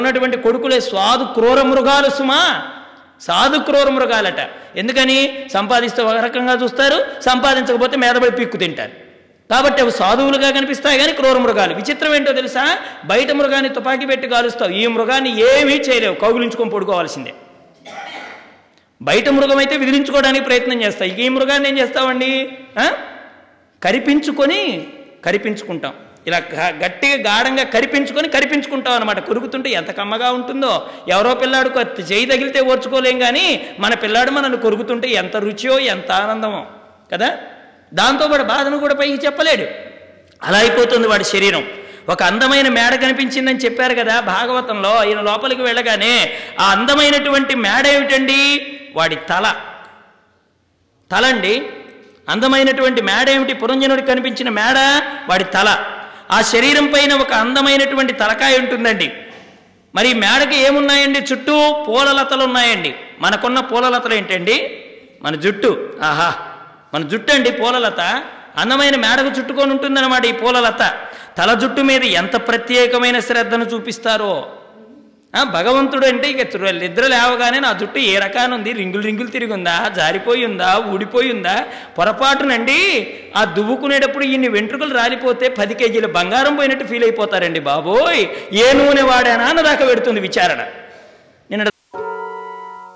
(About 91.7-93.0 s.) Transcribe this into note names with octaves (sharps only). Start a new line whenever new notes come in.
F#3 G4 A4 A#4 B5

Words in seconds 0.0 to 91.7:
ఉన్నటువంటి కొడుకులే స్వాదు క్రూర మృగాలు సుమా. సాధు క్రూర మృగాలట. ఎందుకని? సంపాదిస్తే ఒక రకంగా చూస్తారు సంపాదించకపోతే మేదబడి పిక్కు తింటారు. కాబట్టి అవి సాధువులుగా కనిపిస్తాయి కానీ క్రూర మృగాలు. విచిత్రం ఏంటో తెలుసా? బయట మృగాన్ని తుపాకీ పెట్టి కాలుస్తావు ఈ మృగాన్ని ఏమీ చేయలేవు. కౌగులించుకొని పడుకోవాల్సిందే. బయట మృగం అయితే విదిలించుకోవడానికి ప్రయత్నం చేస్తాయి. ఈ మృగాన్ని ఏం చేస్తామండి? కరిపించుకొని కరిపించుకుంటాం. ఇలా గట్టిగా గాఢంగా కరిపించుకొని కరిపించుకుంటాం అనమాట కొరుకుతుంటే ఎంత కమ్మగా ఉంటుందో. ఎవరో పిల్లాడు చేయి తగిలితే ఓర్చుకోలేం కానీ మన పిల్లాడు మనల్ని కొరుకుతుంటే ఎంత రుచియో ఎంత ఆనందమో. కదా? దాంతో వాడు బాధను కూడా పైకి చెప్పలేడు. అలా అయిపోతుంది వాడి శరీరం. ఒక అందమైన మేడ కనిపించిందని చెప్పారు కదా భాగవతంలో. ఈయన లోపలికి వెళ్ళగానే ఆ అందమైనటువంటి మేడ ఏమిటండి? వాడి తల. తల అండి అందమైనటువంటి మేడ ఏమిటి? పురంజనుడికి కనిపించిన మేడ వాడి తల. ఆ శరీరం పైన ఒక అందమైనటువంటి తలకాయ ఉంటుందండి. మరి ఈ మేడకి ఏమున్నాయండి? చుట్టూ పూలలతలు ఉన్నాయండి మనకున్న పూలలతలు ఏంటండి? మన జుట్టు. ఆహా! మన జుట్టు అండి పూలలత. అందమైన మేడకు చుట్టుకొని ఉంటుందన్నమాట ఈ పూలలత. తల జుట్టు మీద ఎంత ప్రత్యేకమైన శ్రద్ధను చూపిస్తారో. భగవంతుడు అంటే ఇక నిద్ర లేవగానే నా జుట్టు ఏ రకానుంది? రింగులు రింగులు తిరిగి ఉందా జారిపోయి ఉందా ఊడిపోయి ఉందా పొరపాటునండి. ఆ దువ్వుకునేటప్పుడు ఇన్ని వెంట్రుకలు రాలిపోతే పది కేజీల బంగారం పోయినట్టు ఫీల్ అయిపోతారండి బాబోయ్. ఏ నూనె వాడానా అన్న దాకా పెడుతుంది విచారణ. నిన్నటి